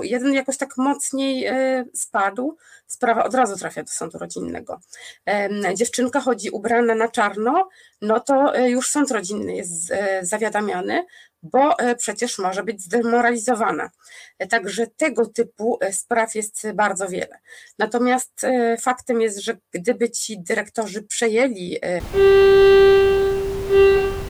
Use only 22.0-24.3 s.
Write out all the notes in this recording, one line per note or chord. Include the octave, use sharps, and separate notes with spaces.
G4
G4